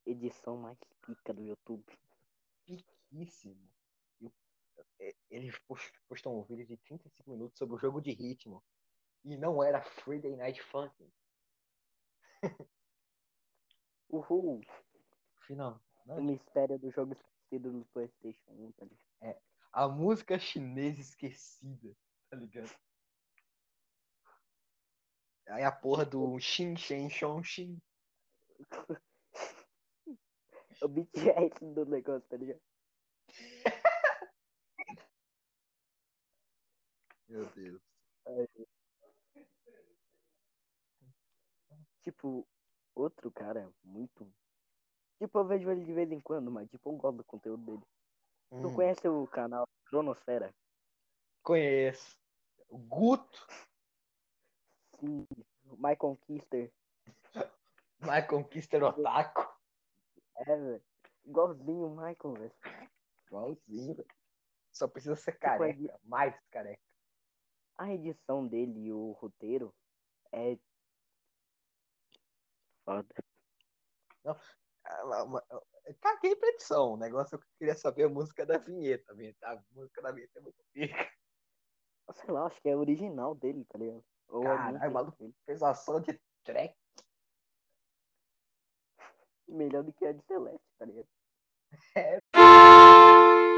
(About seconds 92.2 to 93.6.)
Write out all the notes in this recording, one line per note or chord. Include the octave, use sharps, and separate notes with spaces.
F4 A4